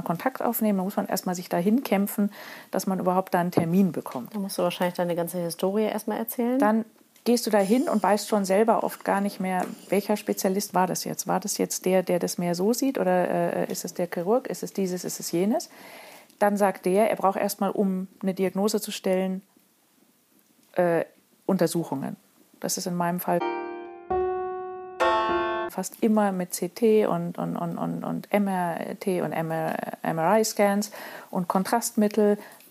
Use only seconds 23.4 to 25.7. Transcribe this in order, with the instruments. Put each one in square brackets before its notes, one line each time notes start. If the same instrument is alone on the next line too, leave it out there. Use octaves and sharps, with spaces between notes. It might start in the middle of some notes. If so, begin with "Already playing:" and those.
Already playing: [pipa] A#3 D#4 G4 [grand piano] F4
[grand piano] F#4
[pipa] F3 A3 C4
[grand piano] F4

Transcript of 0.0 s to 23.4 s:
Kontakt aufnehmen, da muss man erstmal sich dahin kämpfen, dass man überhaupt da einen Termin bekommt. Da musst du wahrscheinlich deine ganze Historie erstmal erzählen. Dann gehst du da hin und weißt schon selber oft gar nicht mehr, welcher Spezialist war das jetzt. War das jetzt der, der das mehr so sieht oder äh, ist es der Chirurg, ist es dieses, ist es jenes? Dann sagt der, er braucht erstmal, um eine Diagnose zu stellen, äh, Untersuchungen. Das ist in meinem Fall